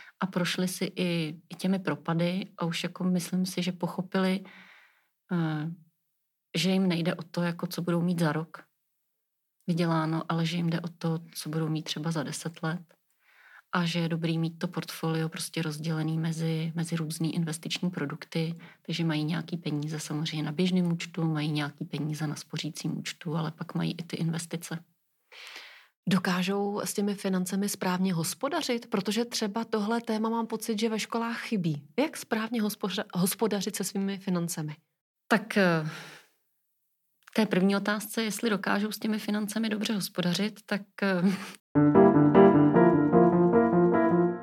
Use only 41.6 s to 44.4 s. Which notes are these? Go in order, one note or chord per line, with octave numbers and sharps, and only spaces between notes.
D3
G3 A#3 E4
D3
G3 A#3 E4
D3
F3 A#3 E4 A#4
D3
F3 A#3 E4 A#4
F3
A#3 E4 A#4
F3
A#3 E4 A#4
F3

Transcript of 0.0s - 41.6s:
a prošly si i, i těmi propady a už jako myslím si, že pochopili, eh, že jim nejde o to, jako co budou mít za rok, vyděláno, ale že jim jde o to, co budou mít třeba za deset let a že je dobrý mít to portfolio prostě rozdělený mezi, mezi různý investiční produkty, takže mají nějaký peníze samozřejmě na běžném účtu, mají nějaký peníze na spořícím účtu, ale pak mají i ty investice. Dokážou s těmi financemi správně hospodařit? Protože třeba tohle téma mám pocit, že ve školách chybí. Jak správně hospodařit se svými financemi? Tak eh, té první otázce, jestli dokážou s těmi financemi dobře hospodařit, tak eh,